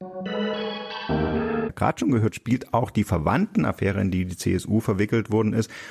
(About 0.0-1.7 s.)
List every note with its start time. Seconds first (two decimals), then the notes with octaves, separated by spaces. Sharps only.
0.01 F#3
0.26 G#3 A4 B4 B5
0.53 G#5 C#6
0.90 A5 B5 C#6 G6
1.09 D#2 D#3 A3 A#3 C4 G4
1.35 A#3 G#4 A4